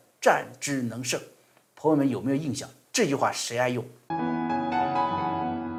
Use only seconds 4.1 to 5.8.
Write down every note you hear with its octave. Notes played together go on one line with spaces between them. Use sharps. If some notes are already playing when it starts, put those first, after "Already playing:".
Already playing: C#3 E3 G#5
B3
C#3 G#5
F#5 A5
C#3
G#5 B5
E3
F#5
B3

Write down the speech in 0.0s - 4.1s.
战之能胜。朋友们有没有印象？这句话谁爱用？